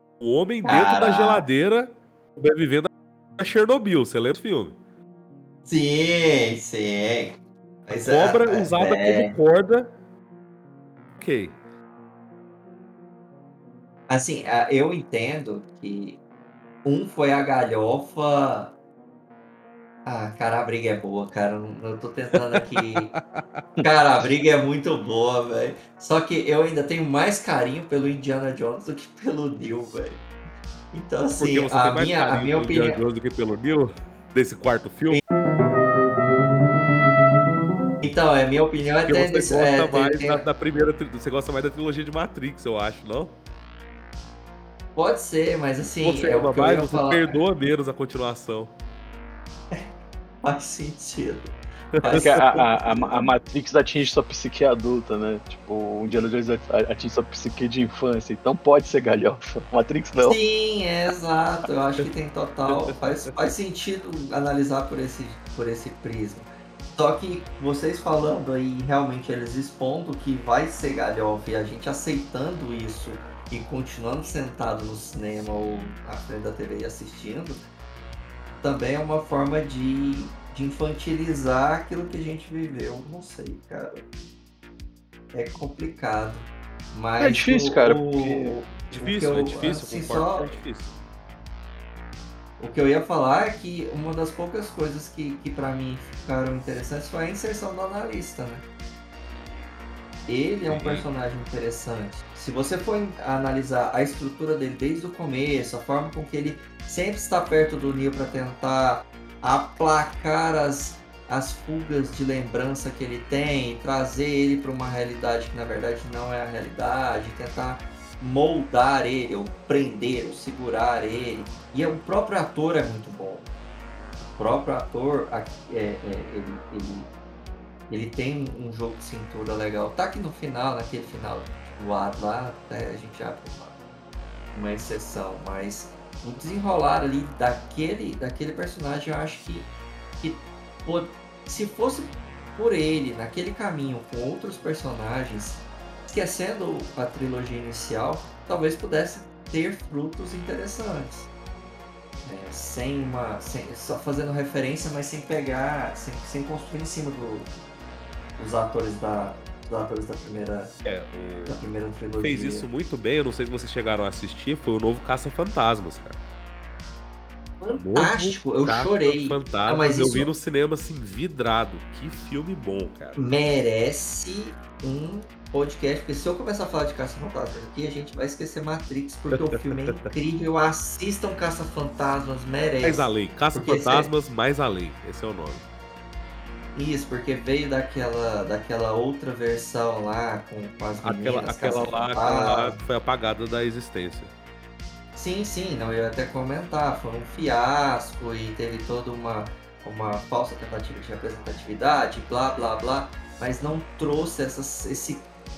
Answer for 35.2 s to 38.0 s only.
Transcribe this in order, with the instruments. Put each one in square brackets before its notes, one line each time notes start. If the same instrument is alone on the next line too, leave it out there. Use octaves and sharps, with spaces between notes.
[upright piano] F3 [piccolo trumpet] E5
[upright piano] D#3
B2
[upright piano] C3 [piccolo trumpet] D#5
[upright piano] C3
[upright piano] B2 [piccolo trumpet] E5
[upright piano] C3
C#3
C#3
[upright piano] D3 [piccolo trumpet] E5
[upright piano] D#3
D3
C#3
C#3
D3
E3
E3
F#3
C4